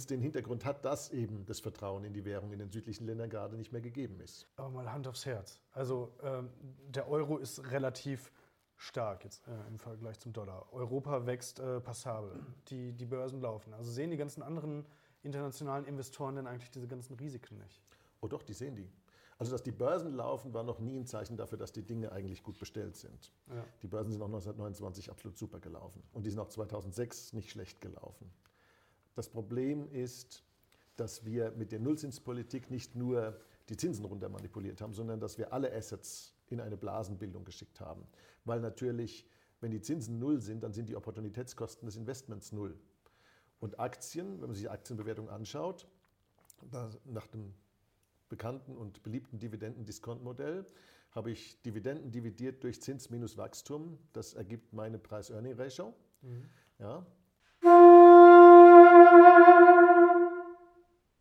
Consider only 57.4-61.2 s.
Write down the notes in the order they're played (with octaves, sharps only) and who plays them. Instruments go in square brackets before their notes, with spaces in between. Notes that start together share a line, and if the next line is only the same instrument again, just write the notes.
[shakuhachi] F4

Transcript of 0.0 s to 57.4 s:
den Hintergrund hat, dass eben das Vertrauen in die Währung in den südlichen Ländern gerade nicht mehr gegeben ist. Aber mal Hand aufs Herz. Also ähm, der Euro ist relativ stark jetzt äh, im Vergleich zum Dollar. Europa wächst äh, passabel. Die, die Börsen laufen. Also sehen die ganzen anderen internationalen Investoren denn eigentlich diese ganzen Risiken nicht? Oh doch, die sehen die. Also, dass die Börsen laufen, war noch nie ein Zeichen dafür, dass die Dinge eigentlich gut bestellt sind. Ja. Die Börsen sind auch 1929 absolut super gelaufen. Und die sind auch 2006 nicht schlecht gelaufen. Das Problem ist, dass wir mit der Nullzinspolitik nicht nur die Zinsen runter manipuliert haben, sondern dass wir alle Assets in eine Blasenbildung geschickt haben. Weil natürlich, wenn die Zinsen null sind, dann sind die Opportunitätskosten des Investments null. Und Aktien, wenn man sich die Aktienbewertung anschaut, nach dem bekannten und beliebten Dividenden-Discount-Modell habe ich Dividenden dividiert durch Zins minus Wachstum. Das ergibt meine Preis-Earning-Ratio. Mhm. Ja.